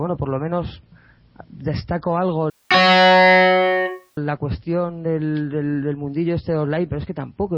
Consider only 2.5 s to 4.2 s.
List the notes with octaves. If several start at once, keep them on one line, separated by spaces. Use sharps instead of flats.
F#4 C#5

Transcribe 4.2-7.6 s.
la cuestión del, del, del mundillo este online, pero es que tampoco,